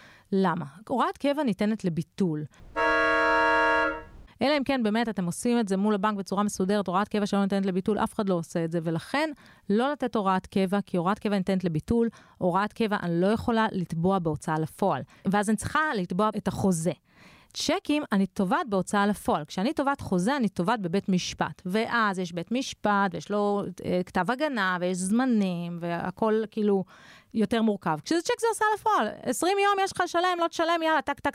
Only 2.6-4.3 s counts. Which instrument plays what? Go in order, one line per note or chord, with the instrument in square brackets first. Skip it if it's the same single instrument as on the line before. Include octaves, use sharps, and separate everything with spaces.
[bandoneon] D#4 A#4 C#5 E5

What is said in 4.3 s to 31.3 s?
אלא אם כן באמת אתם עושים את זה מול הבנק בצורה מסודרת, הוראת קבע שלא ניתנת לביטול, אף אחד לא עושה את זה, ולכן לא לתת הוראת קבע, כי הוראת קבע ניתנת לביטול, הוראת קבע אני לא יכולה לתבוע בהוצאה לפועל. ואז אני צריכה לתבוע את החוזה. צ'קים אני תובעת בהוצאה לפועל. כשאני תובעת חוזה, אני תובעת בבית משפט. ואז יש בית משפט, ויש לו אה, כתב הגנה, ויש זמנים, והכל כאילו, יותר מורכב. כשזה צ'ק זה הוצאה לפועל, 20 יום יש לך לשלם, לא תשלם, יאללה, טק, טק,